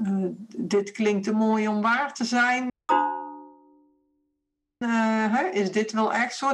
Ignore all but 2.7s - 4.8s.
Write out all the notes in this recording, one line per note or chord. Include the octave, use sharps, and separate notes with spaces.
D4 F#4 C5 A#5 D#6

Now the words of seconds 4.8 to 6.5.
Uh, hè? Is dit wel echt zo?